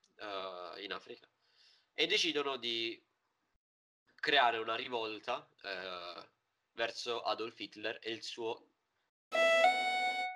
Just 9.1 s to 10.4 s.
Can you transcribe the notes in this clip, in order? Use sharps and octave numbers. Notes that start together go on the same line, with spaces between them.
E5
F#5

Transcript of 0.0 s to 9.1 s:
eh, in Africa e decidono di creare una rivolta eh, verso Adolf Hitler e il suo,